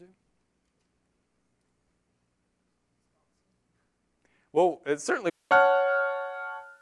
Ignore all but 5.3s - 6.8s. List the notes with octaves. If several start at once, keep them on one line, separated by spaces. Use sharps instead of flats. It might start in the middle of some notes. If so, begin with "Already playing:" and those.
C#5 F#5 A5 F6 F#6